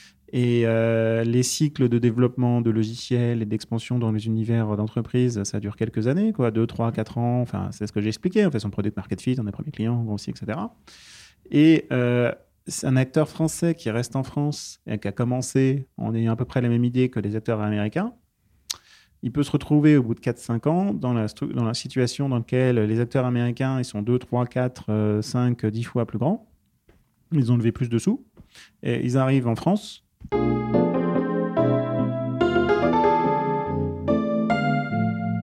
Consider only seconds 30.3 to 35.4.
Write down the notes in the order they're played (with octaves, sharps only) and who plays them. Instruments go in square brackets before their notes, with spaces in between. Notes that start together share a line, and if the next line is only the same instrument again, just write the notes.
[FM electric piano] B1 B2 A3 D4 F4 [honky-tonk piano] G#4
[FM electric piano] F3 B3 F4 A4 [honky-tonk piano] D4
[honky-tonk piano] C4
[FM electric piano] F3 A3 D4 G#4 [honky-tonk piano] C4
[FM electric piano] B2 G#3 D4 G#4 D5 [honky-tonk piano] E4
[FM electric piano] B2 G#3 C4
[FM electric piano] E2 C3 G#3 B3 [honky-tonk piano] F4
[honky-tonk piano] F4
G#4
[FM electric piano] E3 B3 E4 [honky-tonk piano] D5
[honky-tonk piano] A4
G#4
[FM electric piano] D3 F3 G#3 C4
F2 D3 G#3 C4 G#4
[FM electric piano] E3 A3 C4 E4 [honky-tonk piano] D5
[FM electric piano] D3 G#3 B3 [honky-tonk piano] F5
[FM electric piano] A2 F3 A3